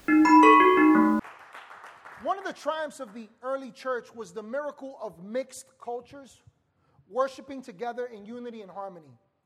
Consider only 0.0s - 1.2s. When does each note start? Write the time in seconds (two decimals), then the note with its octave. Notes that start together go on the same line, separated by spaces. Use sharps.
0.08 D#4
0.25 D#4 B5
0.43 A4 C#6
0.60 F#4
0.77 D#4
0.95 A3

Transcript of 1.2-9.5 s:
One of the triumphs of the early church was the miracle of mixed cultures worshiping together in unity and harmony.